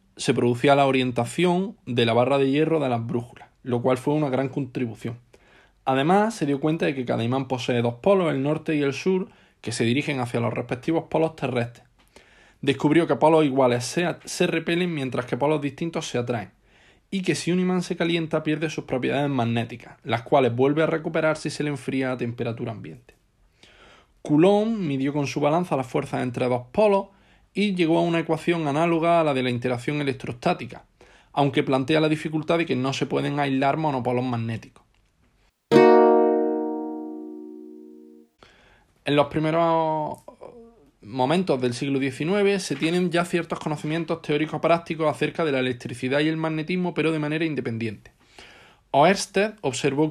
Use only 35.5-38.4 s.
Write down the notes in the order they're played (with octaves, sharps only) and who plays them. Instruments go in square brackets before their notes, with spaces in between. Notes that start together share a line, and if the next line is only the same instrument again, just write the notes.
[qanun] A#3 D#4 F#4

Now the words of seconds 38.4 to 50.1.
En los primeros momentos del siglo XIX se tienen ya ciertos conocimientos teóricos prácticos acerca de la electricidad y el magnetismo, pero de manera independiente. Oersted observó